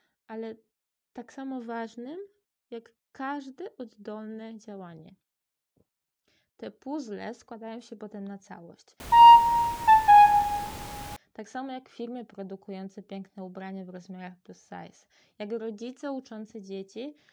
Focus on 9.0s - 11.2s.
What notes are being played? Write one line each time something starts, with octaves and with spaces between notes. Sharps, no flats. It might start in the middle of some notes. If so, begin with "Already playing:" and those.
A#5
A5
G#5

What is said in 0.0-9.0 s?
ale tak samo ważnym jak każde oddolne działanie. Te puzzle składają się potem na całość.